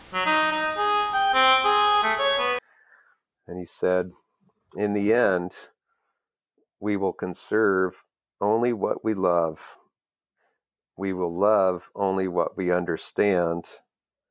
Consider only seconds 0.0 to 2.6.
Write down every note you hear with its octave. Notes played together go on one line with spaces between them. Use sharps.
F#3
D#4
D#4
G#4
G5
C4
G#4
A3
C#5
B3